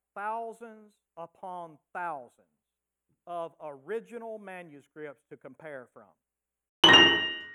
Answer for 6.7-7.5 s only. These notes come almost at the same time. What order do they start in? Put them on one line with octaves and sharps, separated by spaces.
F#7 A#6 F7